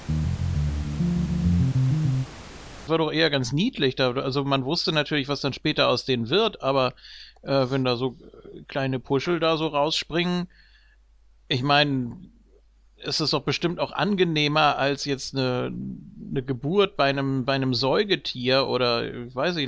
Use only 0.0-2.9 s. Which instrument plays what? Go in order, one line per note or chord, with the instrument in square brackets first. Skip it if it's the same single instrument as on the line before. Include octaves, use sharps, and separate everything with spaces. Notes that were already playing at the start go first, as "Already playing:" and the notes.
[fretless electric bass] D#2
F1
F1
D2
D3
D2
F3
D2
F3
F2
C3
C3
D#3
C3